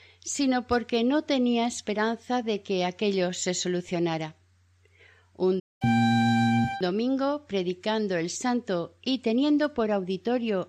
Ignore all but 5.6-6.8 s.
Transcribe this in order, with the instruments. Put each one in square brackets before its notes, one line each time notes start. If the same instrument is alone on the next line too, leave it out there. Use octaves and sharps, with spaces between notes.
[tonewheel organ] A#2 [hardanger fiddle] G5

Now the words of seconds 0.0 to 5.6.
sino porque no tenía esperanza de que aquello se solucionara. Un